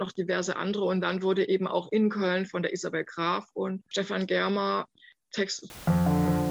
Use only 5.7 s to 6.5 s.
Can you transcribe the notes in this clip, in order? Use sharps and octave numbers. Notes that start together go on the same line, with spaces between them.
F2
D3
F3